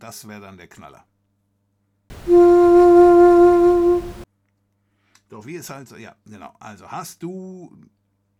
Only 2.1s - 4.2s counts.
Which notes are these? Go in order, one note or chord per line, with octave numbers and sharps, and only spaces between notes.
F4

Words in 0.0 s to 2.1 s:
das wäre dann der Knaller.